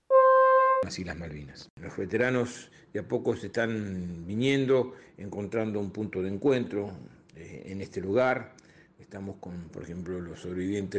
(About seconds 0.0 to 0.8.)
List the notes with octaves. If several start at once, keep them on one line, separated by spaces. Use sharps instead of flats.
C5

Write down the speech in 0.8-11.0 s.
las Islas Malvinas. Los veteranos de a poco se están viniendo, encontrando un punto de encuentro, eh, en este lugar. Estamos con, por ejemplo, los sobrevivientes